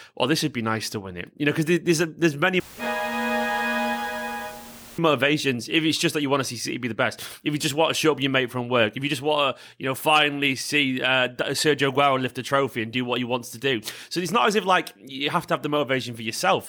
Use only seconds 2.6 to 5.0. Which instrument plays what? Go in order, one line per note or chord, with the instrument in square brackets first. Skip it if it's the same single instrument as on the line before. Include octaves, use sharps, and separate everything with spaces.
[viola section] A#3 B4 D#5 G#5